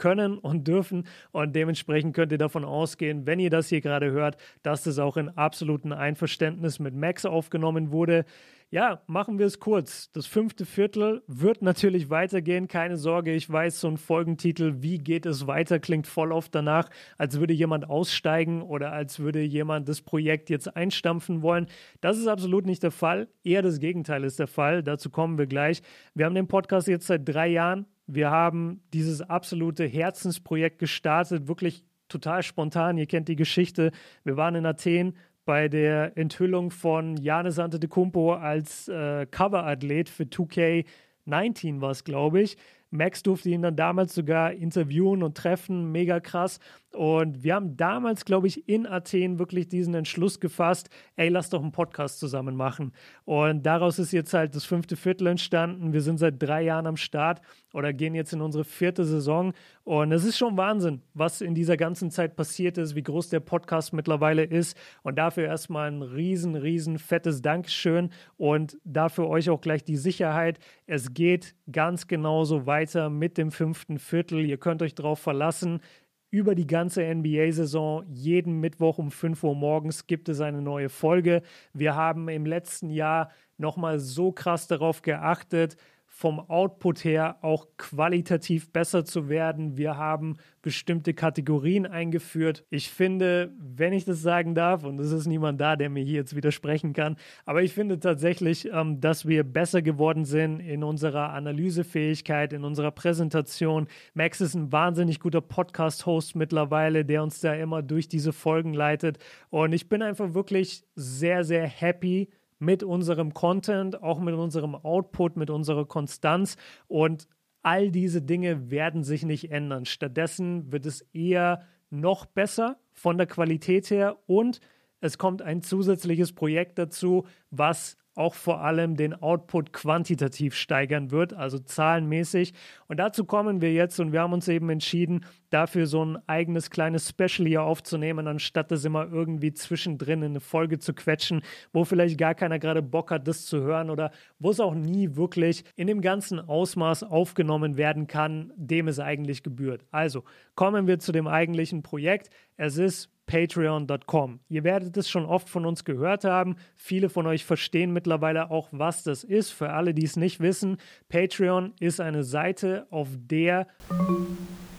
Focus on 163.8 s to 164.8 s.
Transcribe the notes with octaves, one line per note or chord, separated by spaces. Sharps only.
F3
F#3
F4